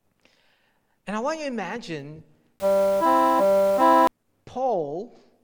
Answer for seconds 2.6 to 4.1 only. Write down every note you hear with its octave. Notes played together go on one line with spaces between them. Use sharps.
G3
C4 E4
G3
C4 E4